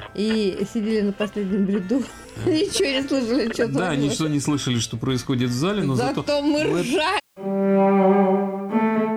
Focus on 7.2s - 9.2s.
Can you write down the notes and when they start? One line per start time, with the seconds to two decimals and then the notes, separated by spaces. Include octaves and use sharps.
7.42 G3
8.71 A3